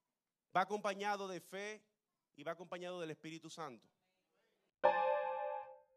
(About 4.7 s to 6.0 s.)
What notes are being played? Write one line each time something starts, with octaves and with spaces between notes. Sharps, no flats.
C5 D5 G#5 A5